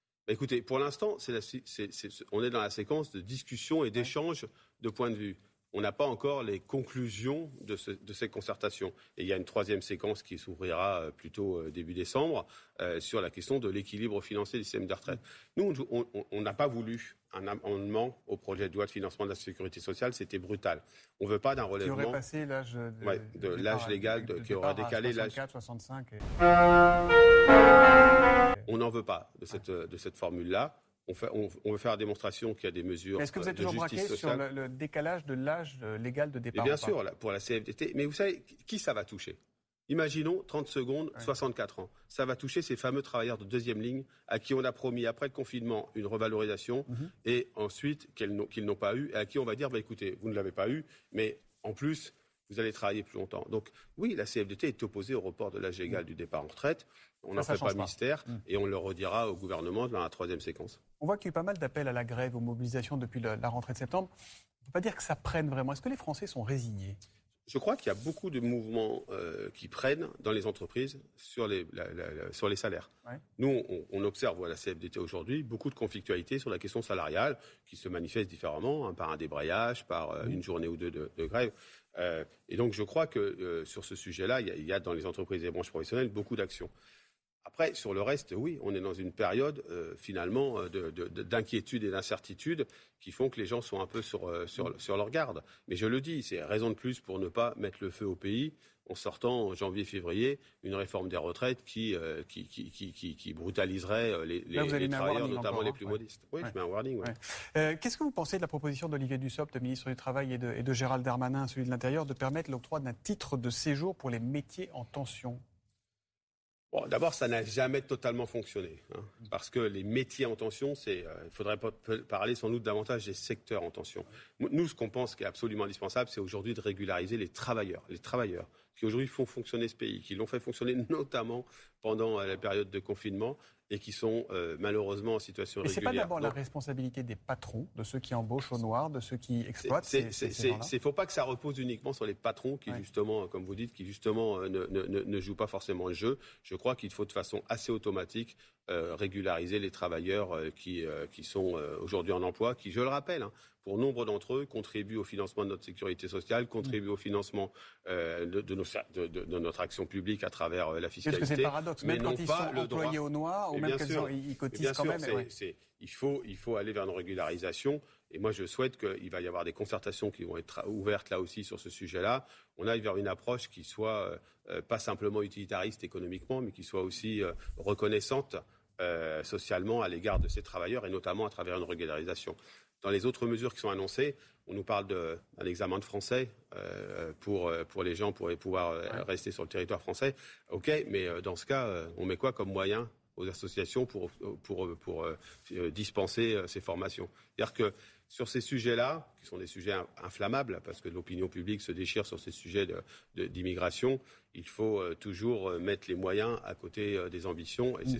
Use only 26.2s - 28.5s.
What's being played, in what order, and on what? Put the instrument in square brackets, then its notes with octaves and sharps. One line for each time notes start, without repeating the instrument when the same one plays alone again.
[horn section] F3
A#4
[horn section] B2 A3 [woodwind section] F3 B3 C#4
[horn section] C4
B3